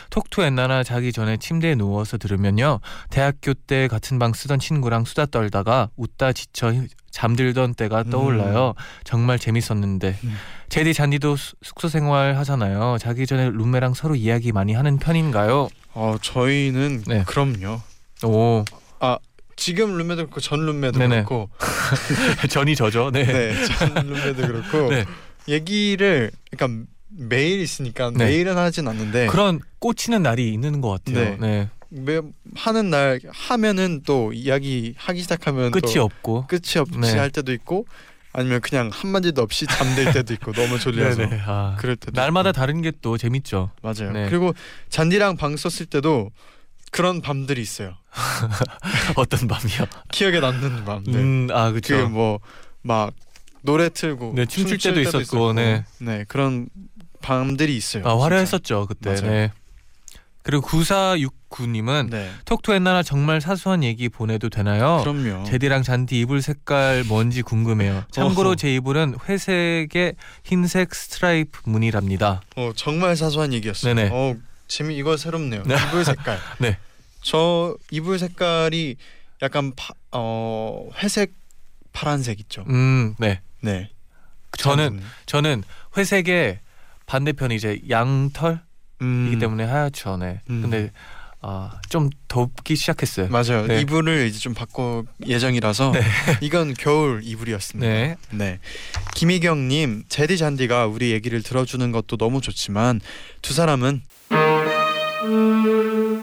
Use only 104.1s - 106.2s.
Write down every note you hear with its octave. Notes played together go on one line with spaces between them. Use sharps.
D#3
D#5
A3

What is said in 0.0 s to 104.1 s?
톡투 엔나나 자기 전에 침대에 누워서 들으면요 대학교 때 같은 방 쓰던 친구랑 수다 떨다가 웃다 지쳐 잠들던 때가 떠올라요. 정말 재밌었는데 음. 제디 잔디도 수- 숙소 생활 하잖아요. 자기 전에 룸메랑 서로 이야기 많이 하는 편인가요? 어 저희는 네. 그럼요. 오 지금 룸메도 그렇고 전 룸메도 네네. 그렇고 전이 저죠. 네. 네, 전 룸메도 그렇고 네. 얘기를 그러니까 매일 있으니까 네. 매일은 하진 않는데 그런 꽂히는 날이 있는 것 같아요. 네. 네. 매, 하는 날 하면은 또 이야기 하기 시작하면 끝이 또 없고. 끝이 없이 네. 할 때도 있고 아니면 그냥 한 마디도 없이 잠들 때도 있고 너무 졸려서. 아, 그럴 때도 날마다 있고. 다른 게또 재밌죠. 맞아요. 네. 그리고 잔디랑 방 썼을 때도 그런 밤들이 있어요. 어떤 밤이요? 기억에 남는 밤들. 음, 아 그렇죠. 그뭐막 노래 틀고 네, 춤출 때도 있었고, 있었고, 네. 네 그런 밤들이 있어요. 아. 화려했었죠 그때. 맞아요. 네. 그리고 9469님은 네. 톡톡 옛날나 정말 사소한 얘기 보내도 되나요? 그럼요. 제디랑 잔디 이불 색깔 뭔지 궁금해요. 참고로 어허. 제 이불은 회색에 흰색 스트라이프 무늬랍니다. 어 정말 사소한 얘기였어요. 네네. 어 재미 이거 새롭네요. 네. 이불 색깔. 네. 저 이불 색깔이 약간 파, 어 회색 파란색 있죠. 음, 네. 네. 저는 저는 회색의 반대편이 이제 양털 이기 음, 때문에 하얗죠. 네. 음. 근데 아, 좀 덥기 시작했어요. 맞아요. 네. 이불을 이제 좀 바꿔 예정이라서 이건 겨울 이불이었습니다. 네. 네. 김희경님, 제디 잔디가 우리 얘기를 들어주는 것도 너무 좋지만 두 사람은